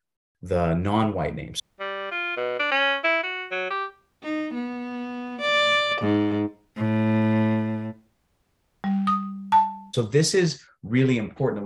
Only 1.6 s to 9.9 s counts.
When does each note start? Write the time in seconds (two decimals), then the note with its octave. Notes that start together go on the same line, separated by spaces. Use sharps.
1.80 G3
2.11 F4
2.37 B2
2.59 D4
2.71 C#4
3.04 E4
3.23 F#4
3.51 F#3
3.70 G4
4.23 D#4
4.54 B3
5.41 D5
6.01 G#2
6.77 A2
8.84 G3
9.07 D#6
9.52 A5